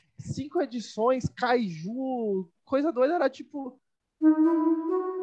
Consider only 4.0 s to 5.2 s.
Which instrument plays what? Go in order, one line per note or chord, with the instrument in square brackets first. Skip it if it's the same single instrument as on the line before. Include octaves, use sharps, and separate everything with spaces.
[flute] D#4
E4
F#4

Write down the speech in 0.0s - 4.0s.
cinco edições, Kaiju, coisa doida, era tipo,